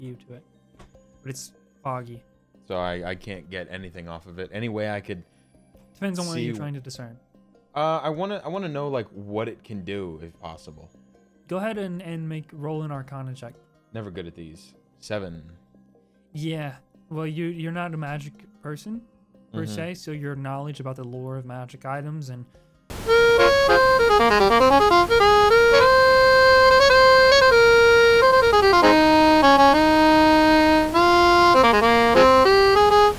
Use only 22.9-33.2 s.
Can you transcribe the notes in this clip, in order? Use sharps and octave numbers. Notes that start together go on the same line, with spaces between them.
A#4
F4 A#4 C#5
F4 G#4 C5
A#4
G#4
A#3
G#3
G3
A#3
C4
C#4
G#4
F4
A#4
G#4
A#4
C#5
C5
C5
C#5
C5
C#5
C5
A#4
C5
C5
A#4
G#4
G4
F4
G#3 C4 D#4
C#4
C#4
D#4
F4
C4
A#3
G#3
A#3
F3 G#3 C4
G4
G#4
G#4